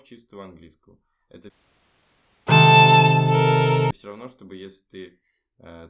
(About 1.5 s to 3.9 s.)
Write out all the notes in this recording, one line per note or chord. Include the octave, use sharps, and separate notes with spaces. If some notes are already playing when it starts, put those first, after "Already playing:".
C3 D#3 G#3 A4 A5
A4 A#4